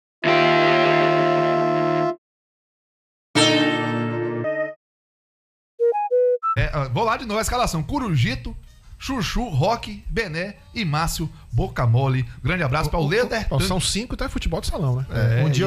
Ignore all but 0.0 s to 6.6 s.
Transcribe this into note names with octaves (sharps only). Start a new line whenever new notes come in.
D#2 F4 G4 E5
A#2 D3 D#4 A4
D#5
A#4
G#5
B4
E6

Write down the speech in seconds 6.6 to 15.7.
É, vou lá de novo a escalação. Curujito, Chuchu, Rock, Bené e Márcio Bocamole. Grande abraço para o Leder são cinco, então é futebol de salão, né? É, um dia